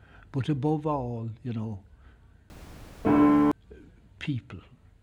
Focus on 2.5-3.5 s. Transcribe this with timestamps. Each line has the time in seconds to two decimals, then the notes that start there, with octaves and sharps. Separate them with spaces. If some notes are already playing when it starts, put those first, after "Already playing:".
3.05 D2 D3 A3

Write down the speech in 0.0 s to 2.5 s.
But above all, you know,